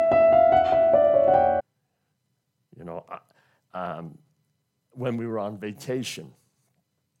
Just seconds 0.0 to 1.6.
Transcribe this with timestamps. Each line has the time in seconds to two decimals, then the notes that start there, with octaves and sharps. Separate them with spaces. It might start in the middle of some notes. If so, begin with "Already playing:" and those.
Already playing: E5
0.12 E5
0.32 F5
0.52 F#5
0.72 E5
0.93 D5
1.14 C#5
1.28 F#5
1.34 G5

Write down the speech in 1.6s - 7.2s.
You know, um, when we were on vacation,